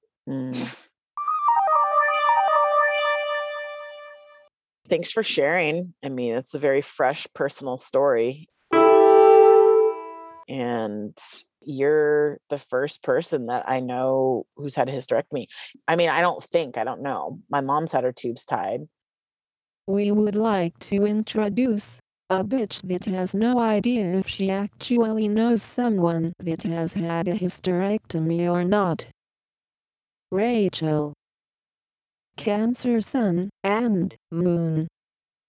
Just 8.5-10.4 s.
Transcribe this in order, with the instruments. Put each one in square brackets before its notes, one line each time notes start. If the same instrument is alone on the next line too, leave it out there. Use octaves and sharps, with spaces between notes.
[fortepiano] E4 [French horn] G4 [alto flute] A4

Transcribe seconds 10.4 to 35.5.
And you're the first person that I know who's had a hysterectomy. I mean, I don't think, I don't know. My mom's had her tubes tied. We would like to introduce a bitch that has no idea if she actually knows someone that has had a hysterectomy or not. Rachel. Cancer Sun and Moon.